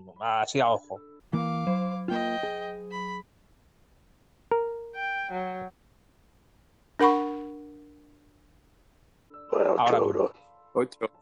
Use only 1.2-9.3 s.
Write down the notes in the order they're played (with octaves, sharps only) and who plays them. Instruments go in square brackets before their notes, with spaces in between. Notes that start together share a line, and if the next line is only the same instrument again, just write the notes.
[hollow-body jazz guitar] E3 A#3 [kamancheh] F5 D6
[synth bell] F#3 [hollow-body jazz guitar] C5
[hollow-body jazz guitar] A#3 F4 [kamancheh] D#5 G5
[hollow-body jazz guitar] G#4
[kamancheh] B5
[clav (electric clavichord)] A#4
[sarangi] G5
F#3
[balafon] D4 A#4 F#5 B5 C#6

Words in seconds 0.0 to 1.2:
Así a ojo.